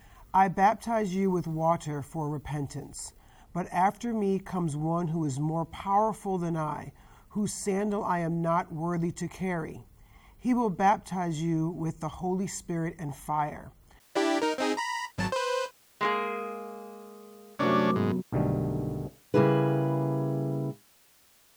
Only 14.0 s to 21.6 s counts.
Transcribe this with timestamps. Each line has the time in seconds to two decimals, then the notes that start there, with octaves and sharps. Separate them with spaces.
14.15 D4 E4 G4
14.42 D#4 A#4
14.58 C4 D#4 G#4
14.77 A#5 B5
15.18 G#1 F#3 A5
15.32 B4 C5
16.01 G#3 A#3 G#4
17.59 C2 F#2 F#3 A3 C#4 D4 C5 D6
17.96 G#2 B3
18.32 B1 G2 D3 D#3 A3
19.34 C#3 G3 A#3 E4 G#4 B4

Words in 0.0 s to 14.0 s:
I baptize you with water for repentance, but after me comes one who is more powerful than I, whose sandal I am not worthy to carry. He will baptize you with the Holy Spirit and fire.